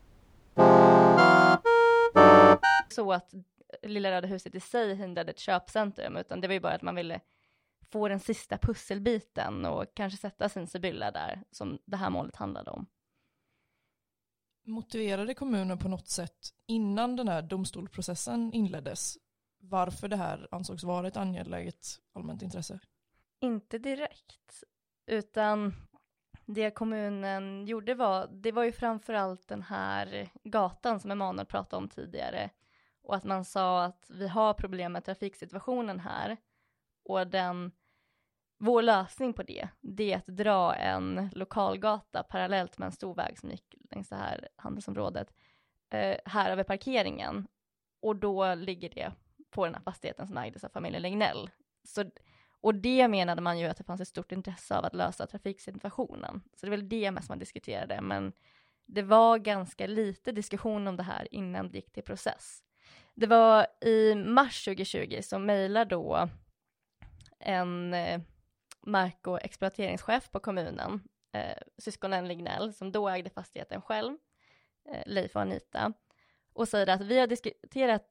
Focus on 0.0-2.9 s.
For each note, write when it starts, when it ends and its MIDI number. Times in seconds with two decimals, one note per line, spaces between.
0.58 1.17 48
0.58 1.17 53
0.58 1.17 56
1.17 1.54 52
1.17 1.54 54
1.17 1.54 59
1.17 1.54 77
1.17 1.54 84
1.17 1.54 89
1.65 2.06 70
2.16 2.53 43
2.16 2.53 54
2.16 2.53 63
2.16 2.53 69
2.16 2.53 74
2.63 2.79 79
2.63 2.79 82
2.63 2.79 90